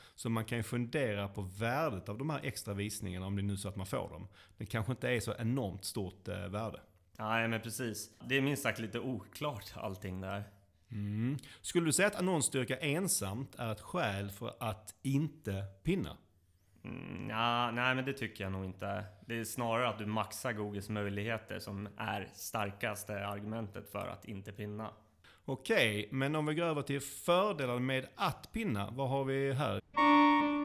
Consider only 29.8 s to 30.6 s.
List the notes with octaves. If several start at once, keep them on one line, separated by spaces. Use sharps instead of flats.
D4 A#5 C#6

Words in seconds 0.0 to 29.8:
Så man kan ju fundera på värdet av de här extra visningarna om det är nu så att man får dem. Det kanske inte är så enormt stort eh, värde. Nej, men precis. Det är minst sagt lite oklart allting där. Mm. Skulle du säga att annonsstyrka ensamt är ett skäl för att inte pinna? Mm, ja, nej, men det tycker jag nog inte. Det är snarare att du maxar Googles möjligheter som är starkaste argumentet för att inte pinna. Okej, men om vi går över till fördelar med att pinna, vad har vi här